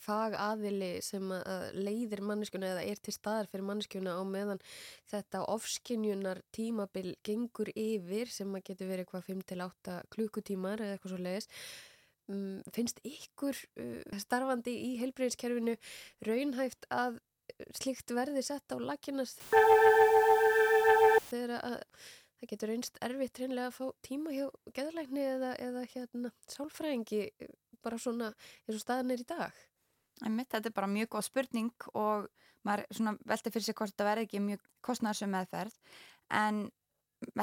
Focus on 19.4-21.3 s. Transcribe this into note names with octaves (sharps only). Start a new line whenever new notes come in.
A4 G5 A5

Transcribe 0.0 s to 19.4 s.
fag aðili sem að leiðir manneskjuna eða er til staðar fyrir manneskjuna á meðan þetta ofskinjunar tímabil gengur yfir sem að getur verið hvað 5-8 klukkutímar eða eitthvað svo leiðis. Um, finnst ykkur uh, starfandi í heilbreyðiskerfinu raunhæft að slikt verði sett á lakinast